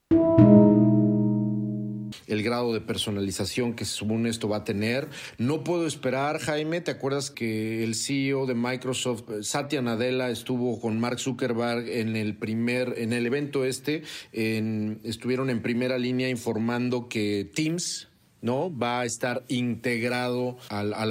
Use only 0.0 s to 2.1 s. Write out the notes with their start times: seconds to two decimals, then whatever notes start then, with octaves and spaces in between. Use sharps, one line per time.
0.11 E4
0.38 B2 G#3 D#4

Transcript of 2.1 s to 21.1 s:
el grado de personalización que según esto va a tener. No puedo esperar, Jaime. ¿Te acuerdas que el CEO de Microsoft, Satya Nadella, estuvo con Mark Zuckerberg en el primer, en el evento este, estuvieron en primera línea informando que Teams, ¿no? Va a estar integrado al,